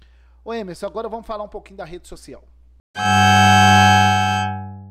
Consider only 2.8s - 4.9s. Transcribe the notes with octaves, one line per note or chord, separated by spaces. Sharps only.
G2 F#5 G#5 E6 G6